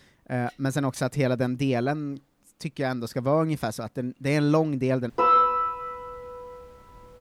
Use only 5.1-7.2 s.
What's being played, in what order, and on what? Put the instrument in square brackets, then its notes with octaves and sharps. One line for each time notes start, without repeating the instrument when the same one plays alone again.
[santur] B4 E6